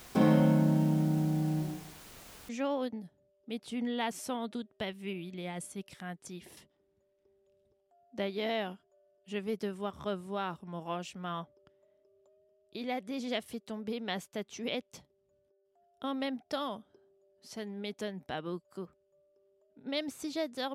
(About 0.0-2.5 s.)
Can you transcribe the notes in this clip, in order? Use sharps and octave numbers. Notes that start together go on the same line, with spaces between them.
D#3 F#3 A3 C4